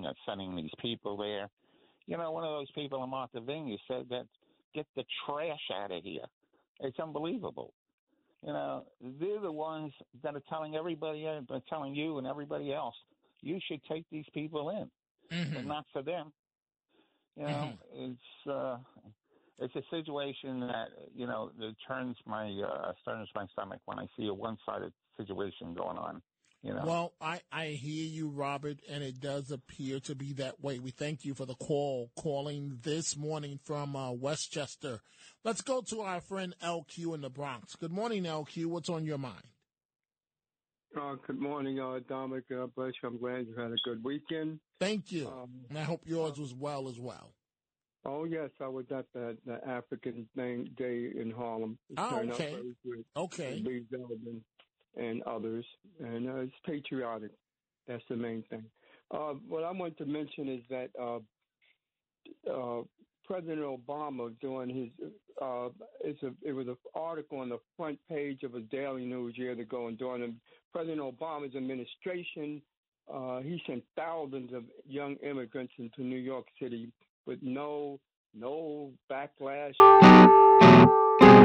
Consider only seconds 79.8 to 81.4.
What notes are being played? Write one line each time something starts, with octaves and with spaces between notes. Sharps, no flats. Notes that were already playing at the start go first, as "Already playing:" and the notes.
Already playing: G4 A4
F#3 B3 D#4
E2 B2 F#3 A3
B2 G3 C4 G#4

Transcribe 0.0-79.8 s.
uh, sending these people there. You know, one of those people in Martha Vineyard said that get the trash out of here. It's unbelievable. You know, they're the ones that are telling everybody, uh, telling you and everybody else, you should take these people in, but not for them. You know, it's uh, it's a situation that you know that turns my uh, turns my stomach when I see a one-sided situation going on. You know, Well, I, I hear you, Robert, and it does appear to be that way. We thank you for the call, calling this morning from uh, Westchester. Let's go to our friend LQ in the Bronx. Good morning, LQ. What's on your mind? Uh, good morning, uh, Dominic. Uh, bless you. I'm glad you had a good weekend. Thank you. Um, and I hope yours was well as well. Oh yes, I was at the, the African Thing Day in Harlem. It Oh, okay. very. Okay. And others, and uh, it's patriotic. That's the main thing. Uh, what I want to mention is that uh, uh, President Obama during his uh, a it was an article on the front page of a Daily News years ago, and during President Obama's administration, uh, he sent thousands of young immigrants into New York City with no no backlash